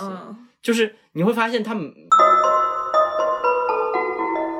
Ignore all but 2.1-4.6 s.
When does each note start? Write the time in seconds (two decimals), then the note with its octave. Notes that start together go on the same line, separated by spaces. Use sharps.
2.12 E6
2.19 F#4 C5 D#5 D#6
2.44 C5 C6
2.94 D#5 D#6
3.19 F#4 B4 C5 C6
3.44 B4 B5
3.69 A4 A5
3.94 F#4 F#5
4.19 E4 F#4 G4 C5 F#5
4.35 D#5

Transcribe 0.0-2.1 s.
嗯就是你会发现，他们